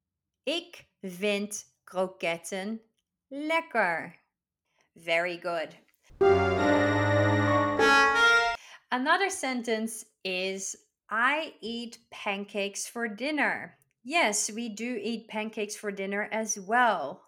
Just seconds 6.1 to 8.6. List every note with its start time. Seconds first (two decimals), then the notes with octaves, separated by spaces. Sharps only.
6.21 F#2 G4 F5
6.56 G#2 D4 A#6
7.48 C#6
7.79 C#4 A4 G#5
8.15 A#4 F5 E7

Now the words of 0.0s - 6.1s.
Ik vind kroketten lekker. Very good.